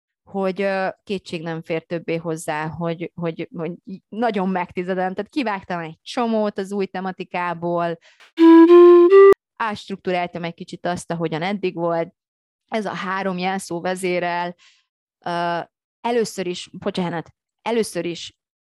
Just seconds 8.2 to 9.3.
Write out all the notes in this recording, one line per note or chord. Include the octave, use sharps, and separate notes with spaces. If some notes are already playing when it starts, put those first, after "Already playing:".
E4
F4
G4